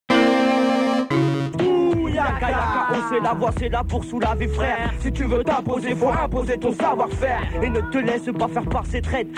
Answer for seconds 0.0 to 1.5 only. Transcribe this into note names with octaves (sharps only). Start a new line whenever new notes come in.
A#3 C4 E4 A#4 D5
C#3 E4 F#4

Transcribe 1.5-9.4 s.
Bouh, yaka yaka. On sait la voix, c'est là pour soulager frère. Si tu veux t'imposer, faut imposer ton savoir-faire. Et ne te laisse pas faire par ses traites.